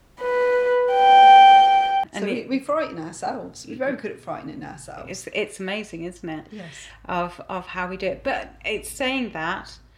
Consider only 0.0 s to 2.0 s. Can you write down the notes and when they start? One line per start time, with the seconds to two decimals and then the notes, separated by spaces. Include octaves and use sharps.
0.21 B4
0.94 G5